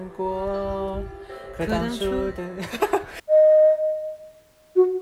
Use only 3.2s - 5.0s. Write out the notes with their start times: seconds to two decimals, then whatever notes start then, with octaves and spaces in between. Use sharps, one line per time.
3.29 D#5
4.76 F#4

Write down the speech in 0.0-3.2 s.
过。可当初的，